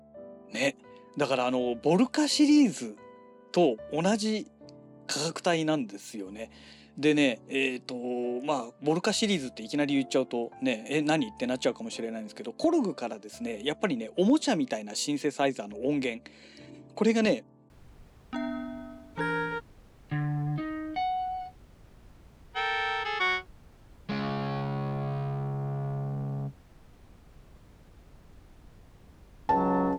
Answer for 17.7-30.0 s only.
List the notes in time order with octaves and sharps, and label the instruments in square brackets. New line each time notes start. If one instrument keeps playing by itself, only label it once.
[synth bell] B3 D4 E5
[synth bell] E3 D4 G#6 [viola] A#4
[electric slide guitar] D3
D#4
F#5
[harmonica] A4 A#4 G5
G#4 A4
F#3 F#5 C#6
[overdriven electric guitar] C#3 G#3
[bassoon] C#2 [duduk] F#3 [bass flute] C#4 [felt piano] A5